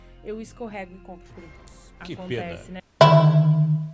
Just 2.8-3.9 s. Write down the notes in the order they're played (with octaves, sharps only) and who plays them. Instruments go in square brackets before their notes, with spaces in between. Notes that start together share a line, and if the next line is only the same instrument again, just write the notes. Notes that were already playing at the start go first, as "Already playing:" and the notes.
[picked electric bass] D3 D#3 [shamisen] E4